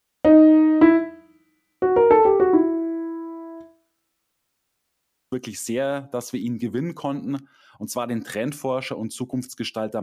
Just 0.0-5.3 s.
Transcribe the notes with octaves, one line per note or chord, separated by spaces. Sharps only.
D#4
E4
F#4
A#4
A4
G4
F#4
E4